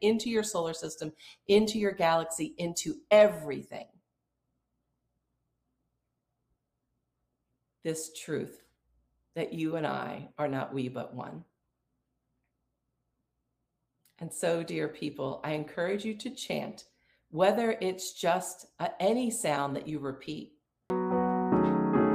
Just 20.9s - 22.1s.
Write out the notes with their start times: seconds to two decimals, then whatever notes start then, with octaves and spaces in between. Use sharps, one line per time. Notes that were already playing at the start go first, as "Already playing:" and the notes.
Already playing: F#3 B3 F#4
21.10 F#3 B3 F#4
21.52 D#3 F#3 A3 C#4 G#4
21.93 D#3 F#3 A3 C#4 G#4